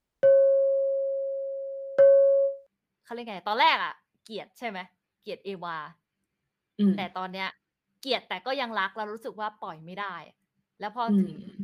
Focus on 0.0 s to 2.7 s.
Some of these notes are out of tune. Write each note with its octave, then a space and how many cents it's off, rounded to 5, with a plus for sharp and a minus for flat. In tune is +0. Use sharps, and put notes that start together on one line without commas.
C#5 -30
C#5 -10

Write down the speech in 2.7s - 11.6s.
เขาเรียกไง ตอนแรกอะเกลียดใช่ไหมเกลียดเอวาอืมแต่ตอนเนี้ยเกลียดแต่ก็ยังรักแล้วรู้สึกว่าปล่อยไม่ได้แล้วพออมถึง